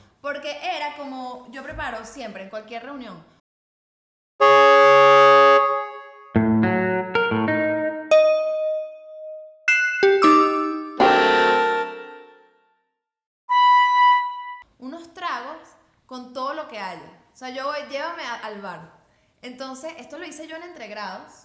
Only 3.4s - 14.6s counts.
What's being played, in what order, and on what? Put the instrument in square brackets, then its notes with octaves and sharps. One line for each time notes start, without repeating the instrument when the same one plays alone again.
[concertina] G#4 C#5
[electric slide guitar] A2
F#3
A#4
A2
D#4
[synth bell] D#5
F#6 C7 E7
G4
D#4 D6 E6
[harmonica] F#3 A3 C4 [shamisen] D4 G4 [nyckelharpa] A#4 A5
[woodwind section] B5